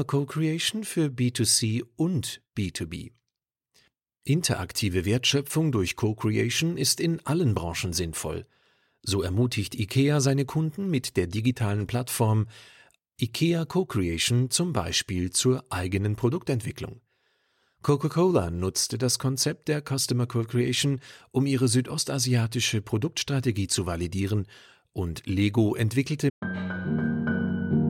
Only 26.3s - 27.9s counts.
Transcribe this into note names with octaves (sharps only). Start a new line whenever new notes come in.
F#2 G6
F#6
D#3 G3 A#3
G6
F#2 F#6
D#3 G3 A#3